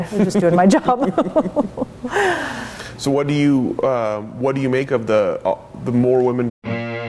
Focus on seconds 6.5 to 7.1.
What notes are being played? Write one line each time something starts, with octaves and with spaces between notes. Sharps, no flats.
A#2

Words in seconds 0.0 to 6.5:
I was just doing my job. So what do you uh, what do you make of the uh, the more women